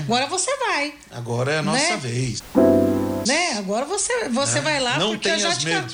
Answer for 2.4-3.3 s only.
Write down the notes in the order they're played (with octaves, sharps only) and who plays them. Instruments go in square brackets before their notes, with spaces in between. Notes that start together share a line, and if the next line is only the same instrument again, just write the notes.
[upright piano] G2 B3 C4 E4 F#4